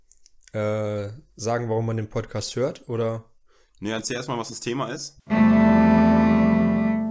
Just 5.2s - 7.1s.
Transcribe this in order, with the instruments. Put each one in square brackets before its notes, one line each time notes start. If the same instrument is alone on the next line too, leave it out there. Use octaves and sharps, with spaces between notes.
[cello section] E2 C3 F3 G3 A3